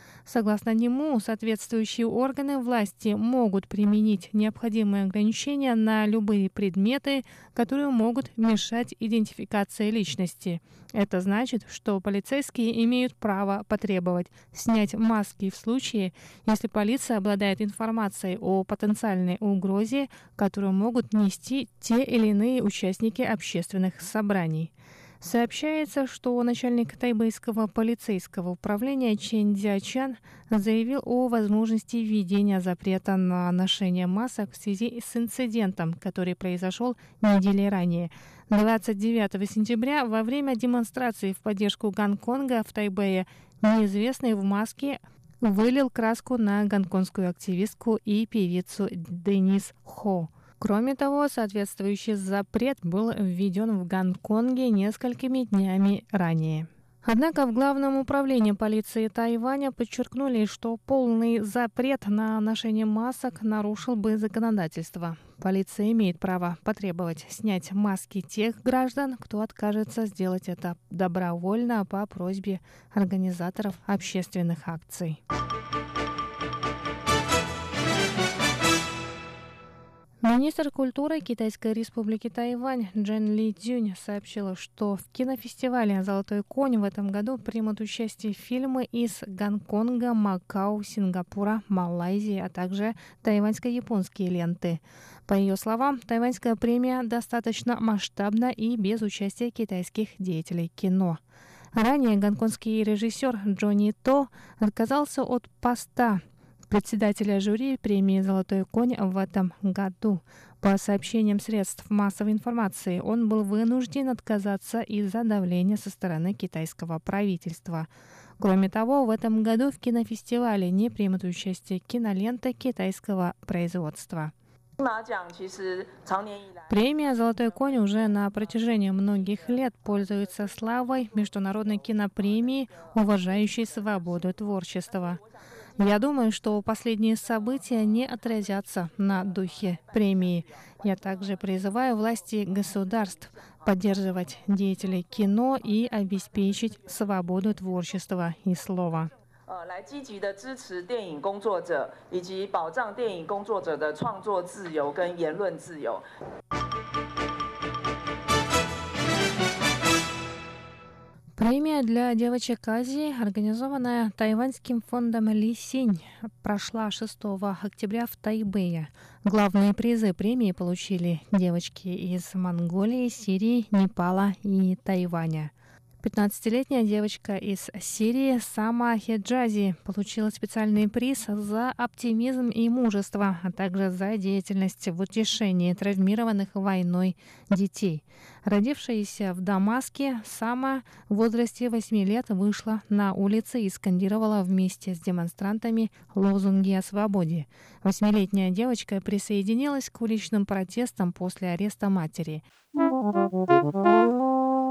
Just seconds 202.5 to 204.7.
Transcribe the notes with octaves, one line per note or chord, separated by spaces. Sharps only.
D4
C#4 E4
C4
G#3
G3 F4
F#3
C#3 F4
D3
G3
G#3 F4
A3
A#3
B3
C4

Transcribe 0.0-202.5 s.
Согласно нему, соответствующие органы власти могут применить необходимые ограничения на любые предметы, которые могут мешать идентификации личности. Это значит, что полицейские имеют право потребовать снять маски в случае, если полиция обладает информацией о потенциальной угрозе, которую могут нести те или иные участники общественных собраний. Сообщается, что начальник тайбэйского полицейского управления Чен Дзячан заявил о возможности введения запрета на ношение масок в связи с инцидентом, который произошел недели ранее. 29 сентября во время демонстрации в поддержку Гонконга в Тайбэе неизвестный в маске вылил краску на гонконгскую активистку и певицу Денис Хо. Кроме того, соответствующий запрет был введен в Гонконге несколькими днями ранее. Однако в Главном управлении полиции Тайваня подчеркнули, что полный запрет на ношение масок нарушил бы законодательство. Полиция имеет право потребовать снять маски тех граждан, кто откажется сделать это добровольно по просьбе организаторов общественных акций. Министр культуры Китайской республики Тайвань Джен Ли Цзюнь сообщила, что в кинофестивале «Золотой конь» в этом году примут участие фильмы из Гонконга, Макао, Сингапура, Малайзии, а также тайваньско-японские ленты. По ее словам, тайваньская премия достаточно масштабна и без участия китайских деятелей кино. Ранее гонконгский режиссер Джонни То отказался от поста председателя жюри премии «Золотой конь» в этом году. По сообщениям средств массовой информации, он был вынужден отказаться из-за давления со стороны китайского правительства. Кроме того, в этом году в кинофестивале не примут участие киноленты китайского производства. Премия «Золотой конь» уже на протяжении многих лет пользуется славой международной кинопремии, уважающей свободу творчества. Я думаю, что последние события не отразятся на духе премии. Я также призываю власти государств поддерживать деятелей кино и обеспечить свободу творчества и слова. 呃，来积极的支持电影工作者，以及保障电影工作者的创作自由跟言论自由。Премия для девочек Азии, организованная тайваньским фондом Ли Синь, прошла 6 октября в Тайбэе. Главные призы премии получили девочки из Монголии, Сирии, Непала и Тайваня. 15-летняя девочка из Сирии Сама Хеджази получила специальный приз за оптимизм и мужество, а также за деятельность в утешении травмированных войной детей. Родившаяся в Дамаске, Сама в возрасте 8 лет вышла на улицы и скандировала вместе с демонстрантами лозунги о свободе. Восьмилетняя девочка присоединилась к уличным протестам после ареста матери.